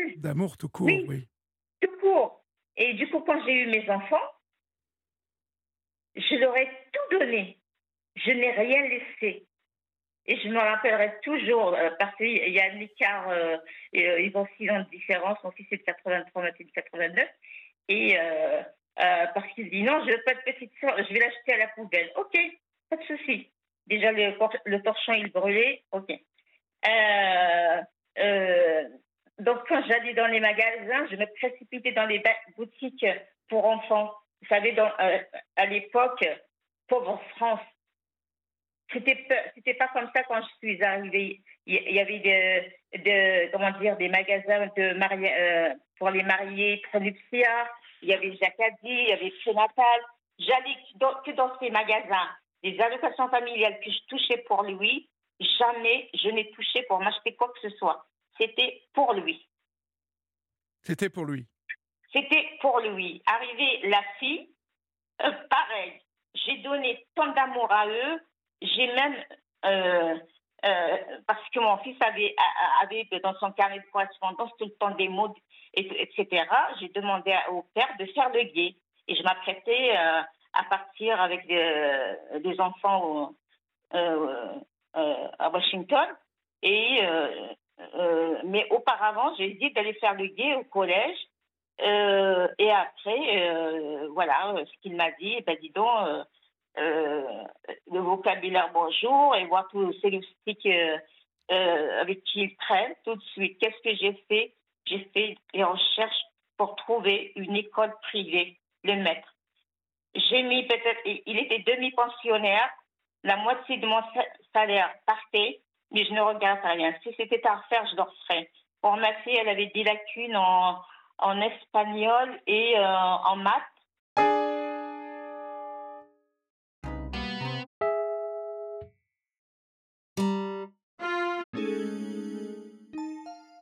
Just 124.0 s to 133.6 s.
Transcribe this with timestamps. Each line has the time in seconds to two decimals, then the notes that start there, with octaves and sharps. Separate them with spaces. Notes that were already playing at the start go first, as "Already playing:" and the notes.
124.17 D4 G#4 D5 G#5
126.84 C2 C#3 D#4 B4
127.13 B2 G3 A#3 B3
127.41 C3 C4 A#5
127.81 G#4 E5
130.17 G3 A#5
131.00 F4
131.53 G#3 A3 C#4 D#4 G#4 A4
132.93 D#4 A5
133.26 F5